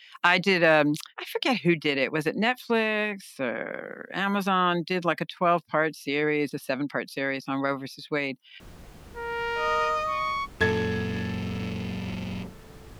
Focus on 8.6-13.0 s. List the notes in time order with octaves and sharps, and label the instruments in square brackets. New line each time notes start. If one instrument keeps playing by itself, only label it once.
[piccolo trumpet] A#4
[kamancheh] D#5
[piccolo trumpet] C#6
[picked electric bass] F#2 A#2 [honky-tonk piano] A4 G#6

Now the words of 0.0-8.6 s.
I did. Um, I forget who did it. Was it Netflix or Amazon? Did like a twelve-part series, a seven-part series on Roe versus Wade,